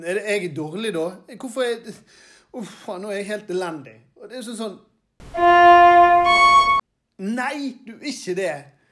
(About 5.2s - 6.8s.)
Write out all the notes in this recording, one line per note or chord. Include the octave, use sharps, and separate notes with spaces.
F4
C#6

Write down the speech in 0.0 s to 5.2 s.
Er det jeg er dårlig da? Hvorfor er Uff, nå er jeg helt elendig. Og det er sånn sånn